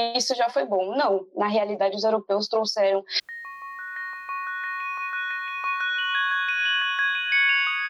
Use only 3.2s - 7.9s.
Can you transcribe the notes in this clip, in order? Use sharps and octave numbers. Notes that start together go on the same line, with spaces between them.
A#6
C#6
C#6
F#6
A#6
C#6
C#6
F#6
A#6
D#7
C#6
F#6
A#6
D#7
C#6
F#6
F#7
G#6
G#6
D#7
F#7
G#6
G#6
D#7
C#7
F7
D#6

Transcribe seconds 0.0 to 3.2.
isso já foi bom. Não, na realidade os europeus trouxeram